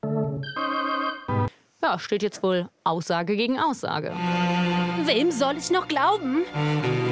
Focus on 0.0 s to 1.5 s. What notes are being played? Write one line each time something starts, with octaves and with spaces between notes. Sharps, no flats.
D3 A3
C#3
G6
C#4 D#4 C5
G#2 B2 G3 B3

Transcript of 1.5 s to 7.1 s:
Ja, steht jetzt wohl Aussage gegen Aussage. Wem soll ich noch glauben?